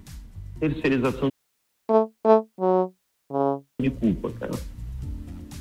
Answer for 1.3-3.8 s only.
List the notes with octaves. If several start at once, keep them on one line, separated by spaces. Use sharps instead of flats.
A3
A3
F#3
C#3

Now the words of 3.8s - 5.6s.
de culpa, cara.